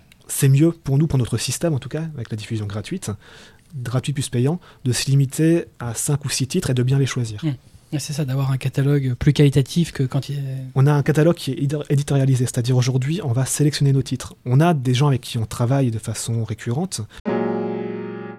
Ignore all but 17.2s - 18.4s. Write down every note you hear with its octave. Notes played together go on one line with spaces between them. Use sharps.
A#2 F#3 G#3